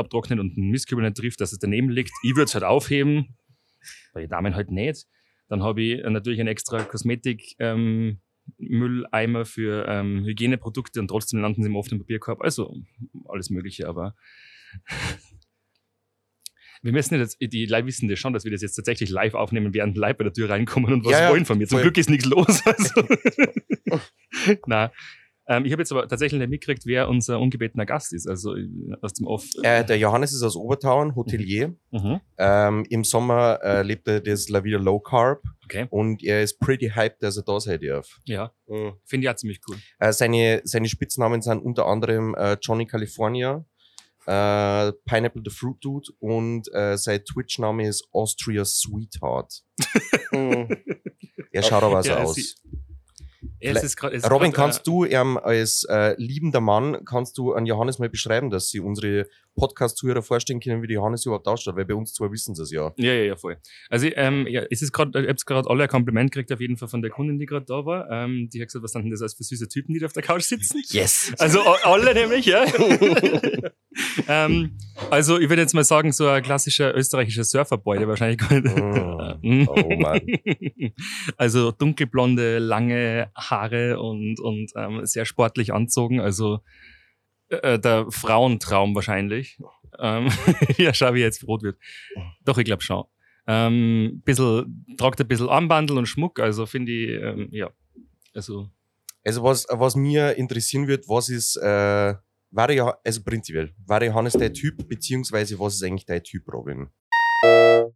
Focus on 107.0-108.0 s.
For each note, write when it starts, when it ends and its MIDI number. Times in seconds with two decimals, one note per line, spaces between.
107.13 107.42 82
107.43 107.80 46
107.43 107.76 76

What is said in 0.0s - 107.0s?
abtrocknet und einen Mistkübel nicht trifft, dass es daneben liegt. Ich würde es halt aufheben, bei den Damen halt nicht. Dann habe ich natürlich einen extra Kosmetik ähm, Mülleimer für ähm, Hygieneprodukte und trotzdem landen sie im offenen Papierkorb. Also alles Mögliche, aber wir müssen jetzt, die Leute wissen das schon, dass wir das jetzt tatsächlich live aufnehmen, während Leute bei der Tür reinkommen und was Ja, ja, wollen von mir. Zum voll. Glück ist nichts los. Also. Na, ähm, ich habe jetzt aber tatsächlich nicht mitgekriegt, wer unser ungebetener Gast ist. Also äh, aus dem Off. Äh, der Johannes ist aus Obertauern, Hotelier. Mhm. Ähm, Im Sommer äh, lebt er das La Vida Low Carb Okay. und er ist pretty hyped, dass er da sein darf. Ja, Mhm. finde ich auch ziemlich cool. Äh, seine, seine Spitznamen sind unter anderem äh, Johnny California, äh, Pineapple the Fruit Dude und sein Twitch-Name ist Austria Sweetheart. Mhm. Er schaut aber so Ja, aus. Es ist grad, es Robin, grad, kannst du ähm, als äh, liebender Mann, kannst du an Johannes mal beschreiben, dass sie unsere Podcast-Zuhörer vorstellen können, wie der Johannes überhaupt ausschaut? Weil bei uns zwar wissen sie es ja. Ja, ja, ja, voll. Also, ähm, ja, es ist gerade, ich hab's gerade alle ein Kompliment gekriegt, auf jeden Fall von der Kundin, die gerade da war. Ähm, die hat gesagt, was sind denn das als für süße Typen, die da auf der Couch sitzen? Yes! Also alle nämlich, ja. ähm, also ich würde jetzt mal sagen, so ein klassischer österreichischer Surferboy, der wahrscheinlich. Mm. Mhm. Oh Mann. Also dunkelblonde, lange Haare und, und ähm, sehr sportlich anzogen. Also äh, der Frauentraum wahrscheinlich. Ähm, ja, schau, wie er jetzt rot wird. Doch, ich glaube schon. Ähm, bisschen, tragt ein bisschen Armbandel und Schmuck, also finde ich, ähm, ja. Also, Also was, was mir interessieren wird, was ist, äh, war ja, also prinzipiell, war Johannes dein Typ, beziehungsweise was ist eigentlich dein Typ, Robin?